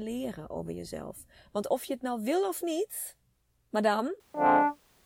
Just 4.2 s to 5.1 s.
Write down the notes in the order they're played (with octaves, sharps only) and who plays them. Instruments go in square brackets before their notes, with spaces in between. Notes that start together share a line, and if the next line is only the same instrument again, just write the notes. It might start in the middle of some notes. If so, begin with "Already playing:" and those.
[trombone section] D3 F3 G#3 C4 D4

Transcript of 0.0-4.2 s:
leren over jezelf. Want of je het nou wil of niet, madame,